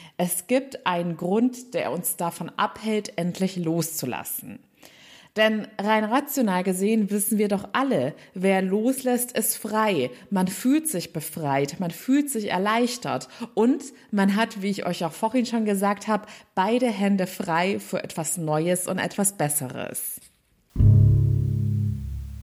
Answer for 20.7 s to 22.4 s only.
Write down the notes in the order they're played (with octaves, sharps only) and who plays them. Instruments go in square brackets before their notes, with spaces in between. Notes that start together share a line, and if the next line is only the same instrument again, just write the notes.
[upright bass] C#2 G#2